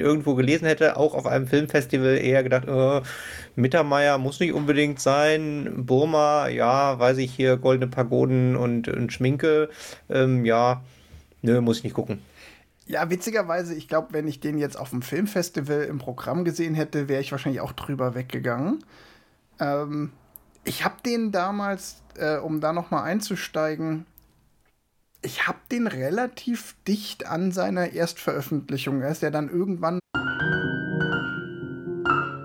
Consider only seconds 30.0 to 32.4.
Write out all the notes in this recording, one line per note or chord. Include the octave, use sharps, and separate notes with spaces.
C3 F6
F#6
D#3 F#3 G6
F#6
C3
D#3 F#3
F#6
C3 F6
F3
C3
F3
F6
C#3 E6